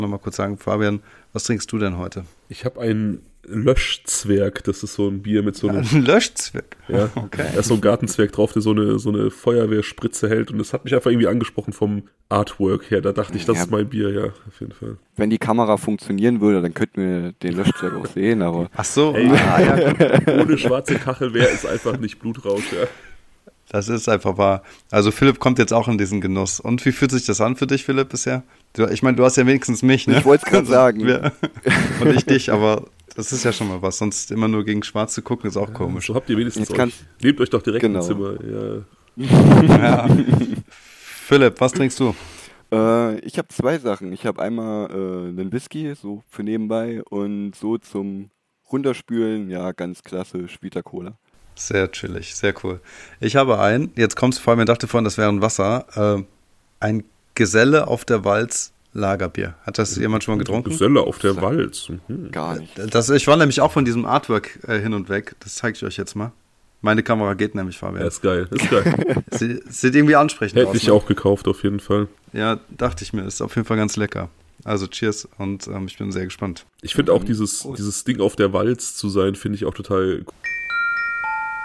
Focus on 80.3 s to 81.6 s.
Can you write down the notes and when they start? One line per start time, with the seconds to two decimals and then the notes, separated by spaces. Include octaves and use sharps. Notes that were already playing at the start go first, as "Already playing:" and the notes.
80.44 A#6 D7
80.70 F6
80.97 A#6 D7
81.24 A5